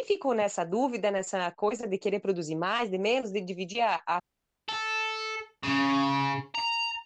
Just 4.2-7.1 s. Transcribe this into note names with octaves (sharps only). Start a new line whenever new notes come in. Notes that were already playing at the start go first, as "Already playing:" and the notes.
A4
C#3
A#5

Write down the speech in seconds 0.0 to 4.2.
fico nessa dúvida, nessa coisa de querer produzir mais, de menos, de dividir a, a